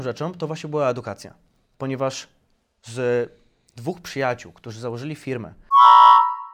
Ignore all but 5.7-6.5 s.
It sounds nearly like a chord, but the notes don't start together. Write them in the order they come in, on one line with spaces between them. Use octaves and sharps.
C#6 B5 E6 A#5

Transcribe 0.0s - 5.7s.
rzeczą, to właśnie była edukacja. Ponieważ z dwóch przyjaciół, którzy założyli firmę,